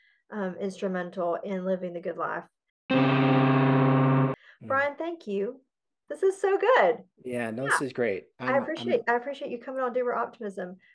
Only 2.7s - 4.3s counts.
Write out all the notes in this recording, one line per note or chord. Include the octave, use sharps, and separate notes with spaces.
C#3 C4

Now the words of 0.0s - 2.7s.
um, instrumental in living the good life.